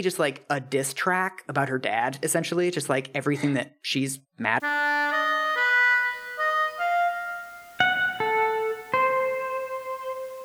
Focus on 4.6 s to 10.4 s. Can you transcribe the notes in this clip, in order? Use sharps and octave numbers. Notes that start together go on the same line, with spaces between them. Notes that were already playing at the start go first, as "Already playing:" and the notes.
D4
D#5
B4
D#5
F5
F#5
A4
C5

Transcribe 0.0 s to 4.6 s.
just like a diss track about her dad, essentially, just like everything that she's mad